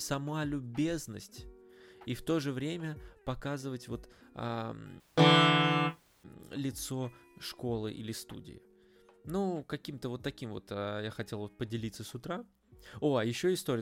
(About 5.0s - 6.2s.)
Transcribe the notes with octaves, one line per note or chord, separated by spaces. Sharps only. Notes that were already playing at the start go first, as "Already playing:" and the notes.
D3 E3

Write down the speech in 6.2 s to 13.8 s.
лицо школы или студии. Ну, каким-то вот таким вот а, я хотел вот поделиться с утра. О, а еще история.